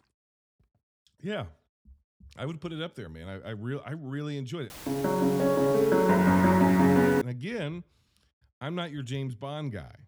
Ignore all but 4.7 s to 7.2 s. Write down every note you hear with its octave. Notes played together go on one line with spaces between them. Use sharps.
C#3
F#3
C#3
C#4
C#3
A3
F#3
F#1
F#2
F#3
F#2
C#3
B3